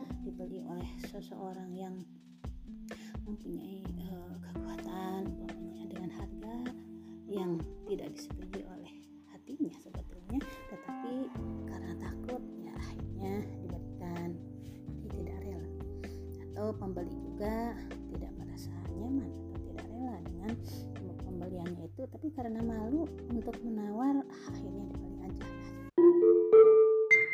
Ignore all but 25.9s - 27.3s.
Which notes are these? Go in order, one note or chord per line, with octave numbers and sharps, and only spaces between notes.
F4
A4
A4
C7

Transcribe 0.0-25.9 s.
dibeli oleh seseorang yang mempunyai uh, kekuatan umpamanya dengan harga yang tidak disetujui oleh hatinya sebetulnya tetapi karena takut ya akhirnya diberikan. Jadi tidak rela. Atau pembeli juga pembeliannya itu tapi karena malu untuk menawar akhirnya dibeli aja.